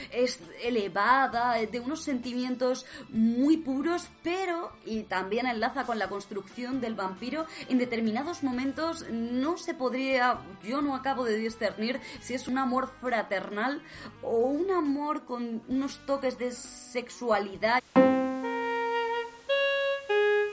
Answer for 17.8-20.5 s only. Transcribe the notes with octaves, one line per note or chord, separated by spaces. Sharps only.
C4
A#4
C#5
G#4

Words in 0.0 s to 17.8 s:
es elevada, de unos sentimientos muy puros, pero, y también enlaza con la construcción del vampiro, en determinados momentos no se podría, yo no acabo de discernir si es un amor fraternal o un amor con unos toques de sexualidad